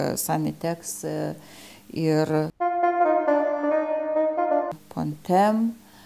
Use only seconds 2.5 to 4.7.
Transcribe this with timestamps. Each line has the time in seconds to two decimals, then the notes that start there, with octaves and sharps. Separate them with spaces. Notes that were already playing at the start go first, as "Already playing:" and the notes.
2.61 F4
2.83 F4
3.00 F4
3.04 D#4
3.27 D4
3.63 D4
3.71 D#4
4.15 D#4
4.37 F4
4.51 D4